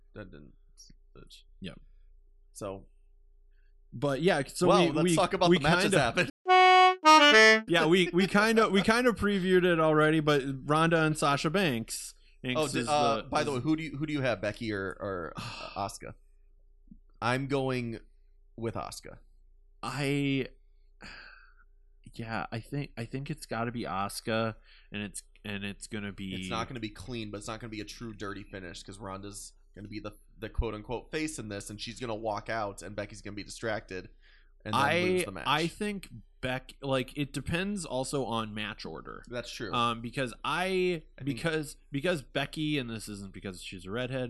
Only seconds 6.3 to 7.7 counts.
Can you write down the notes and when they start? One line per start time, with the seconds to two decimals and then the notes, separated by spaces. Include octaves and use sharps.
6.48 F#4
7.05 D#4
7.19 D4
7.32 A3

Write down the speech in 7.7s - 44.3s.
yeah, we we kind of we kind of previewed it already, but Ronda and Sasha Banks. Oh, did, uh, the- by the way, who do you who do you have, Becky or or Asuka? I'm going with Asuka. I yeah, I think I think it's got to be Asuka, and it's and it's gonna be It's not going to be clean, but it's not going to be a true dirty finish because Ronda's going to be the the quote unquote face in this, and she's going to walk out, and Becky's going to be distracted, and then lose I the match. I think Beck like it depends also on match order. That's true. Um, because I, I think- because because Becky, and this isn't because she's a redhead,